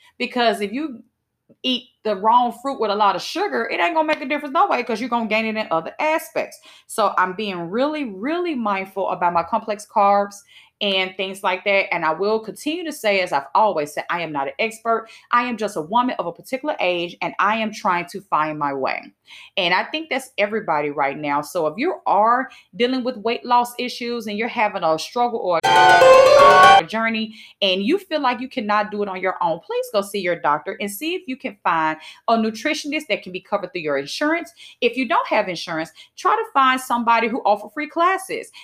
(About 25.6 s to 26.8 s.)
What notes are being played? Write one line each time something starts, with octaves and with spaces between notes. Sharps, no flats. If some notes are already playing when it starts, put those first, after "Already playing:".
D3 F3 A3 G5
F#5
F5
C5
C#5
D5
C#3 F#3 A3 F5
F#5
G5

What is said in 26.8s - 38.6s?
a journey and you feel like you cannot do it on your own, please go see your doctor and see if you can find a nutritionist that can be covered through your insurance. If you don't have insurance, try to find somebody who offer free classes.